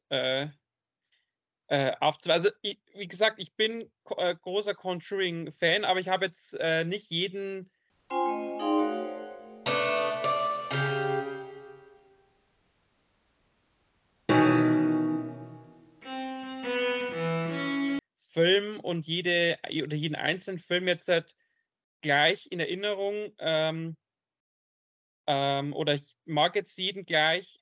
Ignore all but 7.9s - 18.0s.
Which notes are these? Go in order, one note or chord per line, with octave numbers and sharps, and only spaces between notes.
C#4 F4 C5 G5 G#5 C6
A3 D#5
D#4 G#4 D5 F5 G5 C6
A3 F#4 A#4 C#5 F#5
C5
A3 B3 D4
D5
C#3 G4
B2 D#3 E3 C#4
C4
B3
E3
C#4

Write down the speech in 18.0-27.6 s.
Film und jede oder jeden einzelnen Film jetzt halt gleich in Erinnerung. Ähm, ähm, oder ich mag jetzt jeden gleich.